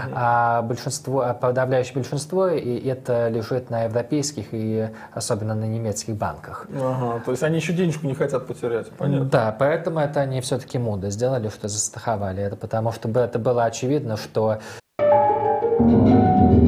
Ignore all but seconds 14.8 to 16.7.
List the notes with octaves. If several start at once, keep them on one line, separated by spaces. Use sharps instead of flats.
D5
G#5
A4
G5
A#4
D#2
G#1
F#5
G3
E1
D#1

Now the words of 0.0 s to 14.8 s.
А большинство, а подавляющее большинство, и это лежит на европейских и особенно на немецких банках. Ага, то есть они еще денежку не хотят потерять, понятно. Да, поэтому это они все-таки мудро сделали, что застраховали это, потому что это было очевидно, что